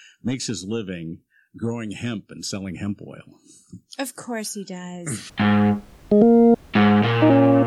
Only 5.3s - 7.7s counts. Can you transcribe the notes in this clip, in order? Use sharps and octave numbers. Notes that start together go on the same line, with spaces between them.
G#2
G#3
A#3
G#2
A#2
D#4
C#4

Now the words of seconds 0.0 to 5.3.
makes his living growing hemp and selling hemp oil. Of course he does.